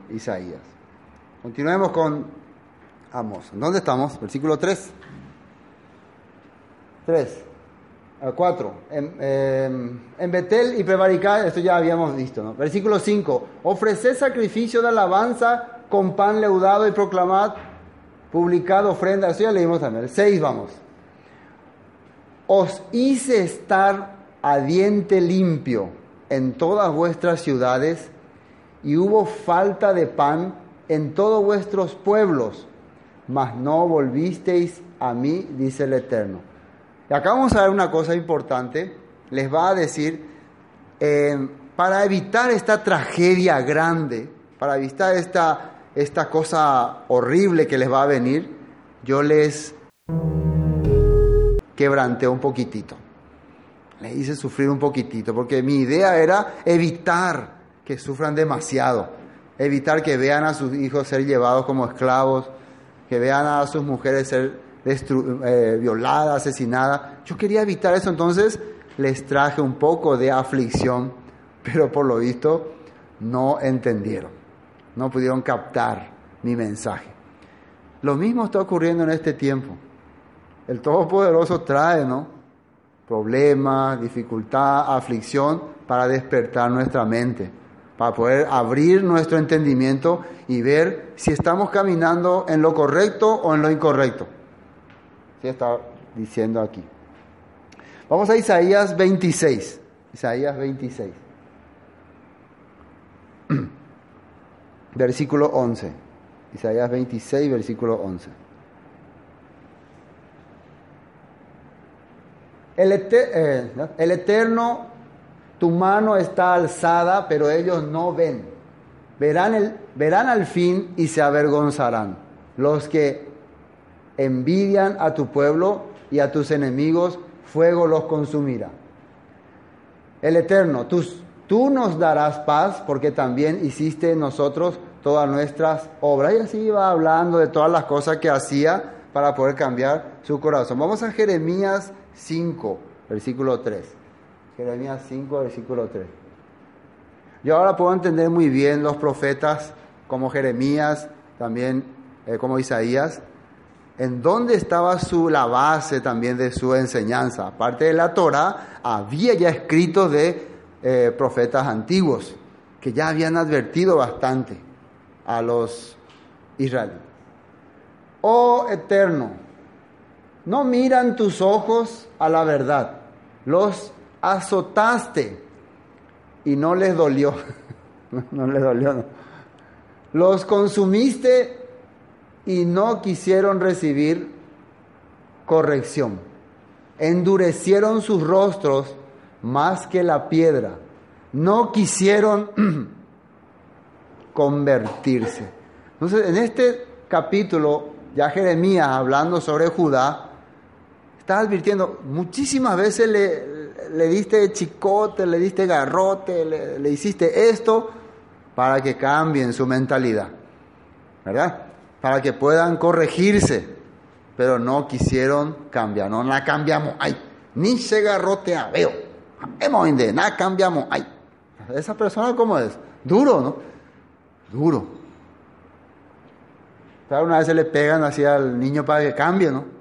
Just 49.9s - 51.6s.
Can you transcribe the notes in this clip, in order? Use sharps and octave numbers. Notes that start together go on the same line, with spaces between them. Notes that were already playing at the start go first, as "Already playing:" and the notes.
D#2 D#3 E3
E1 A2 G#4